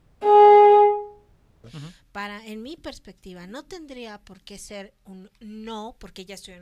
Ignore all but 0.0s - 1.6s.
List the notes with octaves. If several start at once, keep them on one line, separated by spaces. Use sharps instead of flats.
G#4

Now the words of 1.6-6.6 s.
claro. Para, en mi perspectiva, no tendría por qué ser un no porque ya estoy en